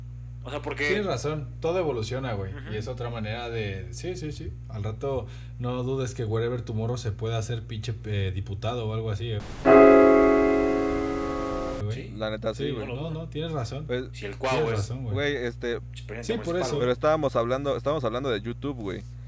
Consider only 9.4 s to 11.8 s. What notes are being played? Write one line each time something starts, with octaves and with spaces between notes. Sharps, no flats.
C#4 E4 F#4 G#4 C5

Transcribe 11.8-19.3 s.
güey. Sí. La neta, sí, Sí, güey. no lo no, no, tienes razón. Pues, Si el cuau es güey. este, Sí, por eso. pero estábamos hablando, estábamos hablando de YouTube, güey.